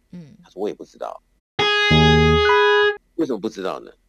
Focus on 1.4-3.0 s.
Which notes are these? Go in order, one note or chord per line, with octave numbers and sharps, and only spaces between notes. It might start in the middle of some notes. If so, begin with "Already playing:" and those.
G#4
D#2
B5 F#6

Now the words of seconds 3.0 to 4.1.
为什么不知道呢？